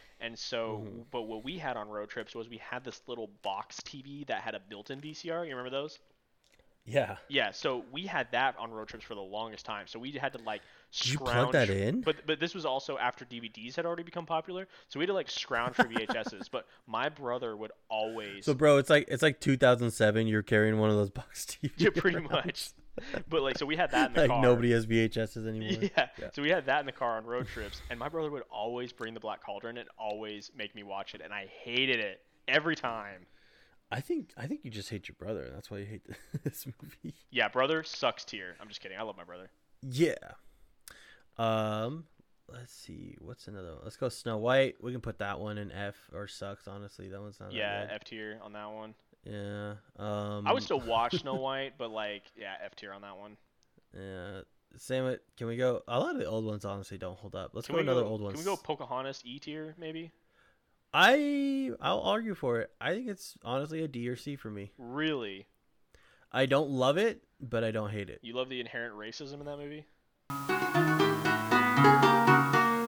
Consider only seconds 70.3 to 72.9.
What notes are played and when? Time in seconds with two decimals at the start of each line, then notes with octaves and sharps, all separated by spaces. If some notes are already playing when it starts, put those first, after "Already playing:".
Already playing: C#3
70.49 G#3 F#4
70.62 F#4
70.74 D#3 F4
70.87 F#4
70.99 A2 G4
71.25 A2 F#4
71.51 B3 F#4
71.76 C#3
71.84 G#4
72.02 A#3 G4
72.27 C#3 F#4
72.53 A#3 F#4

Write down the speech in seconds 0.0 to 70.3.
and so. Mm-hmm. But what we had on road trips was we had this little box TV that had a built-in VCR. You remember those? Yeah. Yeah, so we had that on road trips for the longest time. So we had to like you scrounge. plug that in? But but this was also after DVDs had already become popular. So we had to like scrounge for VHSs. but my brother would always. So bro, it's like it's like 2007. You're carrying one of those box TVs. yeah, pretty around. much. But like, so we had that in the like car. nobody has VHSs anymore. Yeah. So we had that in the car on road trips, and my brother would always bring the Black Cauldron and always make me watch it, and I hated it every time. I think I think you just hate your brother. That's why you hate this movie. Yeah, brother sucks tier. I'm just kidding. I love my brother. Yeah. Um. Let's see. What's another one? Let's go Snow White. We can put that one in F or sucks. Honestly, that one's not. Yeah, F tier on that one. Yeah. Um. I would still watch Snow White, but like, yeah, F tier on that one. Yeah. Same with. Can we go? A lot of the old ones honestly don't hold up. Let's Can go another go, old one. Can we go Pocahontas E tier maybe? I I'll argue for it. I think it's honestly a D or C for me. Really? I don't love it, but I don't hate it. You love the inherent racism in that movie?